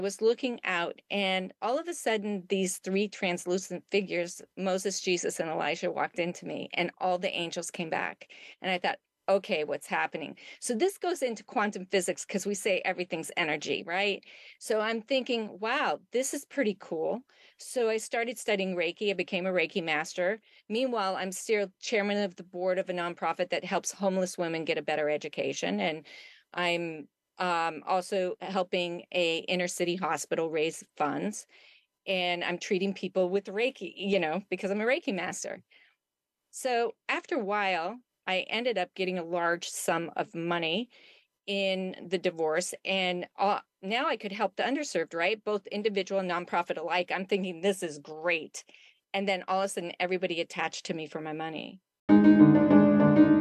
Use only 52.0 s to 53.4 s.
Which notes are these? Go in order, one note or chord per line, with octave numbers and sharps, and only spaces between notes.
G#3 D#4
D#4
D3 D#4
D4
G#3 D4
D3 D4
D#4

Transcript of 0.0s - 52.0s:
was looking out and all of a sudden these three translucent figures moses jesus and elijah walked into me and all the angels came back. And i thought okay what's happening? So this goes into quantum physics because we say everything's energy right? So i'm thinking wow this is pretty cool. So i started studying reiki. I became a reiki master. Meanwhile i'm still chairman of the board of a nonprofit that helps homeless women get a better education and i'm um, also helping a inner city hospital raise funds. And i'm treating people with reiki you know because i'm a reiki master. So after a while i ended up getting a large sum of money in the divorce. And uh, now i could help the underserved right? Both individual and nonprofit alike. I'm thinking this is great. And then all of a sudden everybody attached to me for my money.